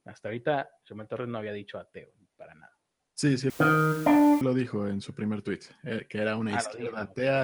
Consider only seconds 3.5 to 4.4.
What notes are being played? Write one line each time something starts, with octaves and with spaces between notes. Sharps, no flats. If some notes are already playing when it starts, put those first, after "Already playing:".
D#3
D4